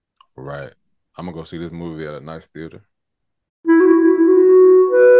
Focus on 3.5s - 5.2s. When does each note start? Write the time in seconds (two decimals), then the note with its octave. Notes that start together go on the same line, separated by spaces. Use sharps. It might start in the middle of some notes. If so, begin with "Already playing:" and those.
3.67 E4
3.80 F#4
3.94 E4
4.19 E4
4.28 F#4
4.89 B4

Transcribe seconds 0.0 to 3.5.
right. I'm gonna go see this movie at a nice theater